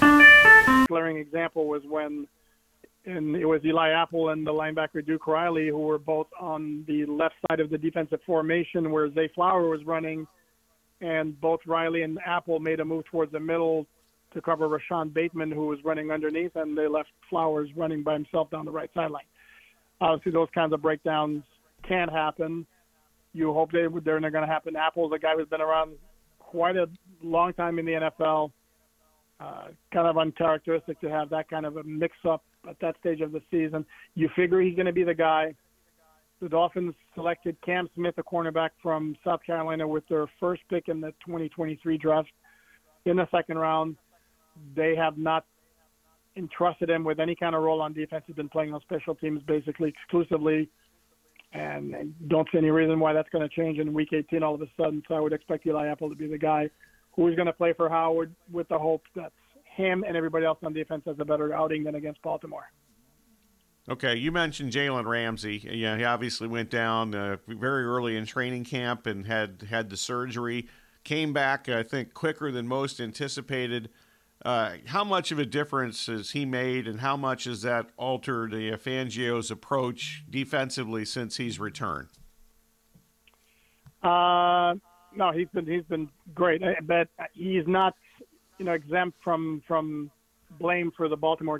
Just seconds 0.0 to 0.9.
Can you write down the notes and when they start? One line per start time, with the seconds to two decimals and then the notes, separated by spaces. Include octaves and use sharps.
0.02 D4
0.20 D5
0.45 A4
0.67 C4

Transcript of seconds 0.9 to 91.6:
glaring example was when and it was Eli Apple and the linebacker Duke Riley who were both on the left side of the defensive formation where Zay Flower was running, and both Riley and Apple made a move towards the middle to cover Rashod Bateman who was running underneath, and they left Flowers running by himself down the right sideline. Obviously, those kinds of breakdowns can happen. You hope they they're not going to happen. Apple's a guy who's been around quite a long time in the NFL. Uh, kind of uncharacteristic to have that kind of a mix-up at that stage of the season. You figure he's going to be the guy. The Dolphins selected Cam Smith, a cornerback from South Carolina, with their first pick in the 2023 draft in the second round. They have not entrusted him with any kind of role on defense. He's been playing on special teams basically exclusively. and I don't see any reason why that's going to change in Week 18 all of a sudden. So I would expect Eli Apple to be the guy who is going to play for Howard with the hope that him and everybody else on the defense has a better outing than against Baltimore. Okay, you mentioned Jalen Ramsey. Yeah, he obviously went down uh, very early in training camp and had had the surgery. Came back, I think, quicker than most anticipated. Uh, how much of a difference has he made, and how much has that altered uh, Fangio's approach defensively since he's returned? Uh, no, he's been he's been great, but he's not, you know, exempt from from blame for the Baltimore